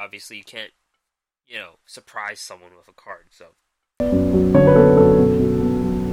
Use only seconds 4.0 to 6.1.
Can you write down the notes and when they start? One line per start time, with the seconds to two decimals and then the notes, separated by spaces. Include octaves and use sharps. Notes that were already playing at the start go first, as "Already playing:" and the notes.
Already playing: B3 D5
4.12 F#2
4.33 F#3
4.54 D3 C#5
4.67 B4
4.75 B3 A4
4.97 F#2 A4
5.18 B2
5.40 B2
5.61 B3
5.82 F#3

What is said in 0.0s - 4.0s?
Obviously, you can't, you know, surprise someone with a card. So,